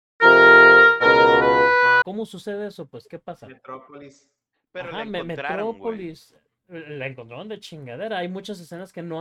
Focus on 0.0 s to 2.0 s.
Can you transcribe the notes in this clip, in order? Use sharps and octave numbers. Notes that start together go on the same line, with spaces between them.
F2 C3 F3 A#4
C#2 B2 A#4
B4
B2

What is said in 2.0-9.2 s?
cómo sucede eso? Pues, ¿qué pasa? Metrópolis. Pero Ajá, la encontraron. Metrópolis. eh, La encontraron de chingadera. Hay muchas escenas que no